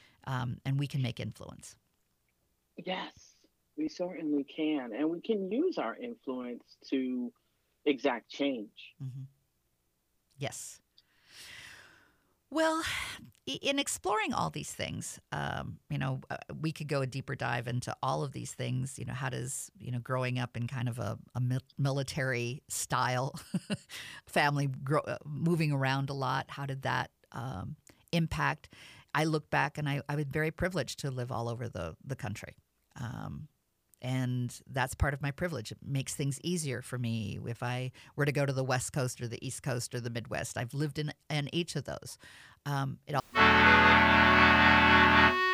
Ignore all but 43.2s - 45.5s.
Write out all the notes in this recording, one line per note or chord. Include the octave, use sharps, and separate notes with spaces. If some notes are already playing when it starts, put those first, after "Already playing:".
E2 B2 F#3 A3 D4 F#4 A4
G#4 B4
F#4
F#4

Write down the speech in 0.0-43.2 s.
Um, and we can make influence. Yes, we certainly can. And we can use our influence to exact change. Mm-hmm. Yes. Well, in exploring all these things, um, you know, uh, we could go a deeper dive into all of these things. You know, how does you know growing up in kind of a, a military style family, grow, uh, moving around a lot, how did that um, impact? I look back and I, I was very privileged to live all over the the country. Um, and that's part of my privilege. It makes things easier for me if I were to go to the West Coast or the East Coast or the Midwest. I've lived in, in each of those. Um, it mm-hmm.